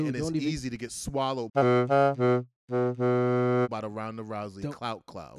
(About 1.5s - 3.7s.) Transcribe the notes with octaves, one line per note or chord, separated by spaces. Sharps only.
C#3
B2
C#3
B2
B2
B2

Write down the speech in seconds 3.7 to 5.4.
by the Ronda Rousey clout cloud.